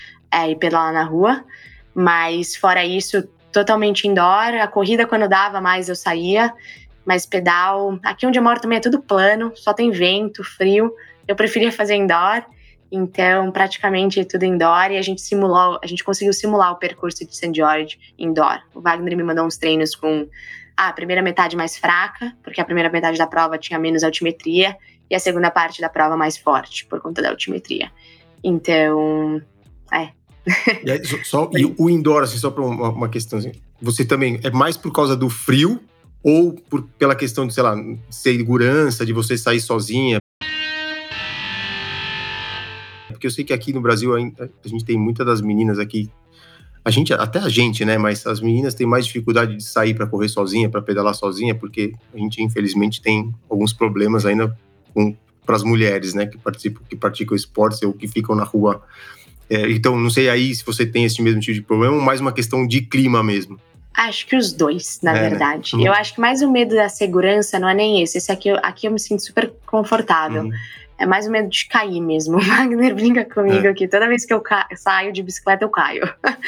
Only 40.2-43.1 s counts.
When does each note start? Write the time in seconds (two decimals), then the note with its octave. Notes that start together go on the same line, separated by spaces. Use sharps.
40.42 D#4
41.12 G4 A4